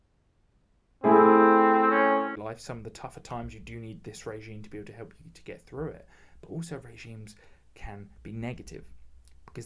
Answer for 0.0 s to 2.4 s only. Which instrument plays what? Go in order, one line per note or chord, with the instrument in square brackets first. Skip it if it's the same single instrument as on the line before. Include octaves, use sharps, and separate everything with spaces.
[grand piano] A3 E4 G#4 [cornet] C4
[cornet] C#4